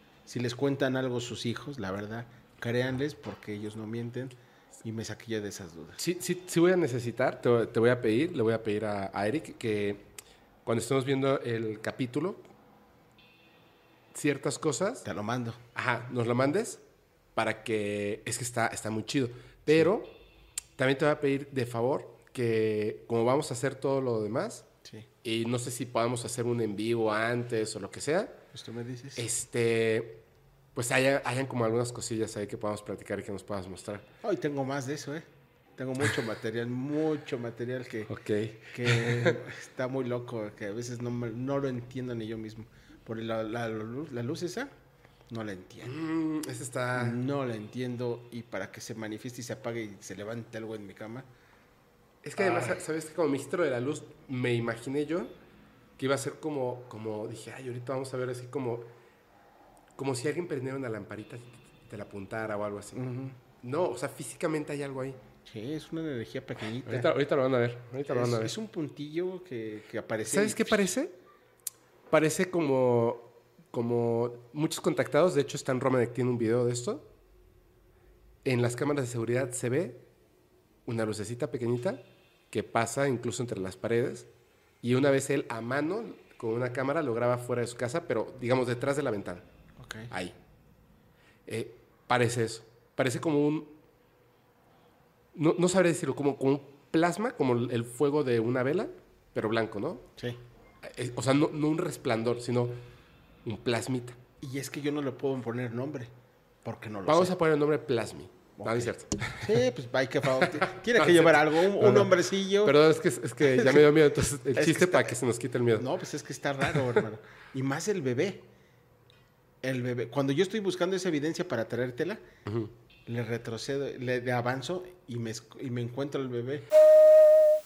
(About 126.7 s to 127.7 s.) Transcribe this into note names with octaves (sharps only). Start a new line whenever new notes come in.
D#5